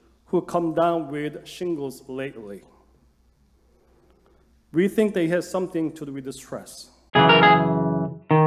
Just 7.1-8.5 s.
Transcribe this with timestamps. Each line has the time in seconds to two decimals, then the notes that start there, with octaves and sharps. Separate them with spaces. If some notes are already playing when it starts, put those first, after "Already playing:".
7.15 F#2 C#3 E3 G#4
7.29 A#4
7.43 G#4
8.31 D#3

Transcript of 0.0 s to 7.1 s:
who come down with shingles lately. We think they have something to do with the stress,